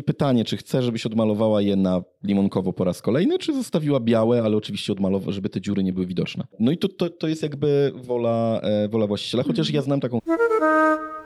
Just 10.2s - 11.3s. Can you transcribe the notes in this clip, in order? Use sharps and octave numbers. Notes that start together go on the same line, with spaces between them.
E4
A#4
A4
D#4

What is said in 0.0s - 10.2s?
pytanie, czy chce, żebyś odmalowała je na limonkowo po raz kolejny, czy zostawiła białe, ale oczywiście odmalowa, żeby te dziury nie były widoczne. No i to, to, to jest jakby wola, e, wola właściciela, chociaż ja znam taką